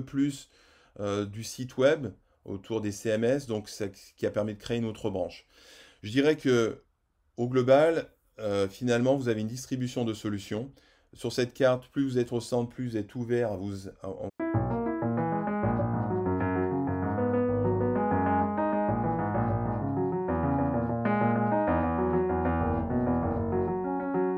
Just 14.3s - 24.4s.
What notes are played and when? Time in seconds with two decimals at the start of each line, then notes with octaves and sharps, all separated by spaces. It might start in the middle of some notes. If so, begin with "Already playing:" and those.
14.40 E4
14.54 B1
14.70 A#3
14.86 E4
15.02 A#2
15.17 E3
15.32 G#3
15.47 G#3
15.63 A#1
15.79 A#1
15.93 G#2
16.10 F#3
16.26 F#2
16.40 F#2
16.56 F#3
16.71 C#3
16.87 F#2
17.02 G#2
17.18 B3
17.33 B3
17.48 G#1
17.65 F#3
17.80 B3
17.95 G#3
18.11 F#2
18.26 G#3
18.41 G#3
18.57 D#4
18.73 G#3
18.88 A#1
19.04 E3
19.19 G#2
19.34 A#1
19.50 A#1
19.65 G#2
19.81 C#3
19.97 F#3
20.12 F#3
20.28 E2
20.43 C#3
20.58 E2
20.74 A#2
20.89 A#2
21.05 G#3
21.21 A#2
21.36 G#3
21.52 D#4
21.67 E2
21.83 E2
21.98 F#3
22.13 F#3
22.29 E2
22.45 E2
22.60 F#1
22.76 F#1
22.90 B2
23.06 E2
23.22 F#1
23.37 F#1
23.52 F#3
23.68 F#3
23.84 C#4
24.00 C#4
24.14 F#3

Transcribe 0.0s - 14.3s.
plus euh, du site web autour des CMS, donc ce qui a permis de créer une autre branche. Je dirais que au global, euh, finalement, vous avez une distribution de solutions. Sur cette carte, plus vous êtes au centre, plus vous êtes ouvert à vous, on